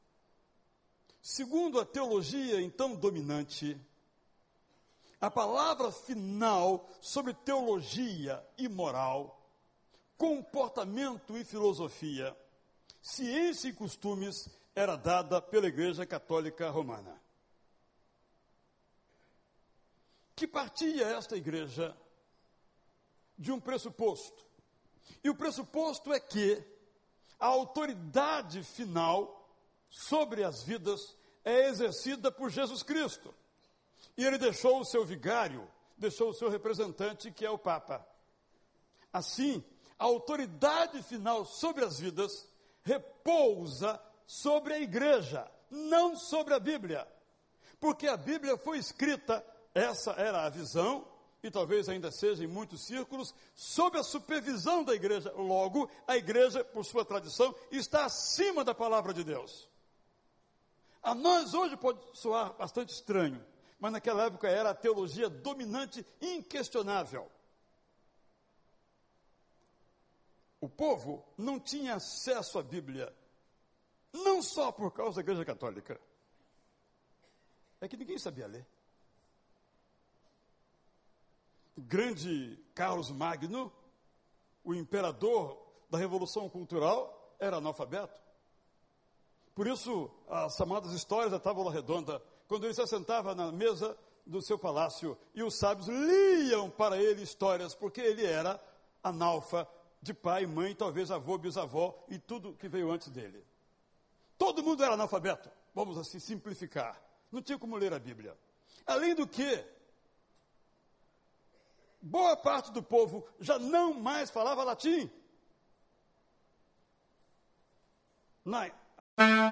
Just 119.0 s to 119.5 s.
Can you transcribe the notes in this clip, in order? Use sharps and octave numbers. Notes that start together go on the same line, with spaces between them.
A3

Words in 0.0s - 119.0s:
segundo a teologia então dominante, a palavra final sobre teologia e moral, comportamento e filosofia, ciência e costumes era dada pela Igreja Católica Romana. Que partia esta igreja de um pressuposto. E o pressuposto é que a autoridade final sobre as vidas é exercida por Jesus Cristo. E ele deixou o seu vigário, deixou o seu representante, que é o Papa. Assim, a autoridade final sobre as vidas repousa sobre a igreja, não sobre a Bíblia. Porque a Bíblia foi escrita, essa era a visão, e talvez ainda seja em muitos círculos, sob a supervisão da igreja. Logo, a igreja, por sua tradição, está acima da palavra de Deus. A nós hoje pode soar bastante estranho, mas naquela época era a teologia dominante inquestionável. O povo não tinha acesso à Bíblia, não só por causa da Igreja Católica, é que ninguém sabia ler grande Carlos Magno, o imperador da Revolução Cultural, era analfabeto. Por isso, as chamadas histórias da Távola Redonda, quando ele se assentava na mesa do seu palácio e os sábios liam para ele histórias, porque ele era analfa de pai, mãe, talvez avô, bisavó e tudo que veio antes dele. Todo mundo era analfabeto, vamos assim simplificar. Não tinha como ler a Bíblia. Além do que, boa parte do povo já não mais falava latim. Na,